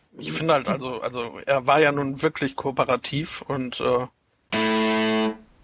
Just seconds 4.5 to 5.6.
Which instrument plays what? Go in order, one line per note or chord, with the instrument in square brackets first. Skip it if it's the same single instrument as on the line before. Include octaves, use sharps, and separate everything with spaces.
[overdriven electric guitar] A3 E4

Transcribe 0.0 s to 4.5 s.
Ich finde halt, also, also er war ja nun wirklich kooperativ und äh,